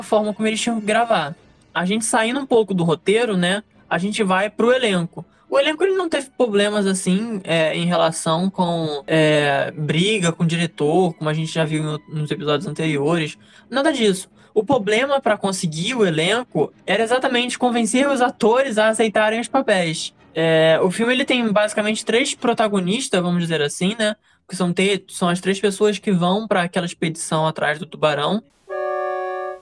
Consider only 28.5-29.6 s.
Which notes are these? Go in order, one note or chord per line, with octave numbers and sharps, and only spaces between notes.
F#4 C#5 D5